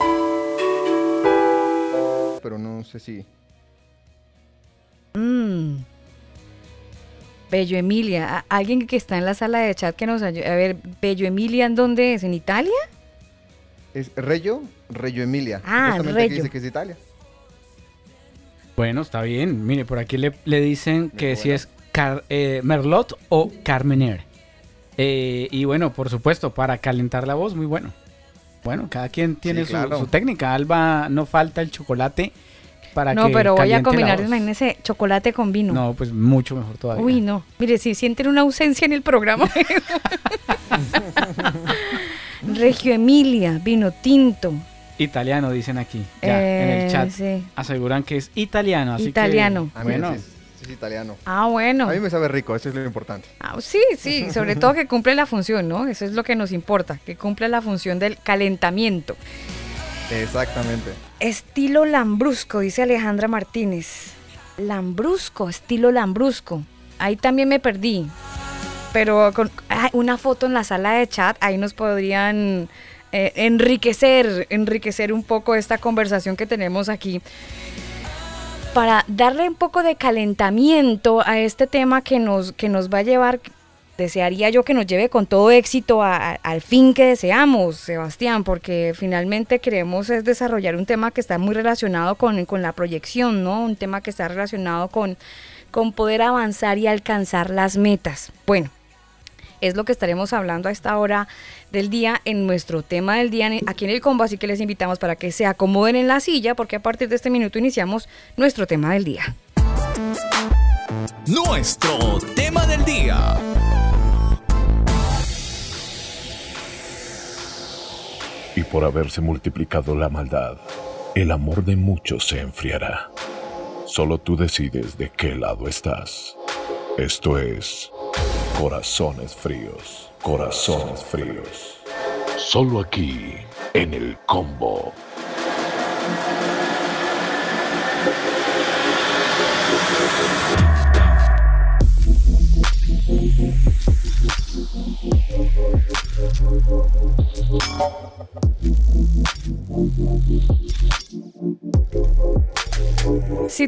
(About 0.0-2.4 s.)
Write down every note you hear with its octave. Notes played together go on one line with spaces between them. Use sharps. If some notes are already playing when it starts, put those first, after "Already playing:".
D3 E4 B5
F#4
E4
G4 B4 G#5
C3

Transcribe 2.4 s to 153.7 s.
pero no sé si. Mm. Bello Emilia. Alguien que está en la sala de chat que nos ayude. A ver, Bello Emilia, ¿en dónde es? ¿En Italia? Es Reggio, Reggio Emilia. Ah, aquí Reggio. dice que es de Italia. Bueno, está bien. Mire, por aquí le, le dicen que si es Car- eh, Merlot o Carmener. Eh, y bueno, por supuesto, para calentar la voz, muy bueno. Bueno, cada quien tiene su, claro. su técnica. Alba, no falta el chocolate para No, que pero voy a combinar, voz. imagínese, chocolate con vino. No, pues mucho mejor todavía. Uy, no. Mire, si sienten una ausencia en el programa. Regio Emilia, vino tinto. Italiano, dicen aquí. Ya, en Eh, el chat. sí. Aseguran que es italiano. Así que, Italiano. Ah, mira, bueno, es italiano. Ah, bueno. A mí me sabe rico, eso es lo importante. Ah, sí, sí, sobre todo que cumple la función, ¿no? Eso es lo que nos importa, que cumple la función del calentamiento. Exactamente. Estilo lambrusco, dice Alejandra Martínez. Lambrusco, estilo lambrusco. Ahí también me perdí. Pero con una foto en la sala de chat, ahí nos podrían eh, enriquecer, enriquecer un poco esta conversación que tenemos aquí. Para darle un poco de calentamiento a este tema que nos, que nos va a llevar, desearía yo que nos lleve con todo éxito al fin que deseamos, Sebastián, porque finalmente queremos es desarrollar un tema que está muy relacionado con, con la proyección, ¿no? Un tema que está relacionado con, con poder avanzar y alcanzar las metas. Bueno, es lo que estaremos hablando a esta hora del día en nuestro tema del día aquí en el combo, así que les invitamos para que se acomoden en la silla porque a partir de este minuto iniciamos nuestro tema del día. Nuestro tema del día. y por haberse multiplicado la maldad, el amor de muchos se enfriará. Solo tú decides de qué lado estás. Esto es Corazones Fríos, Corazones Fríos. Solo aquí, en el combo. Si